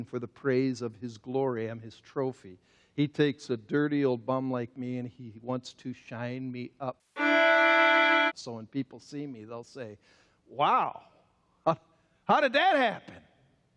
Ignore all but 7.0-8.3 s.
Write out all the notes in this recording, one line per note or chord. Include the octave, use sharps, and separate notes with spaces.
D4 E4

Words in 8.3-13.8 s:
So when people see me, they'll say, Wow, how did that happen?